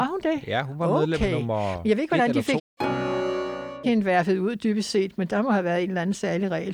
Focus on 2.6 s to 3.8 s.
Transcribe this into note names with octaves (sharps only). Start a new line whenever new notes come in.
C2 B2 F#3 C#4 C#5 D5 G#5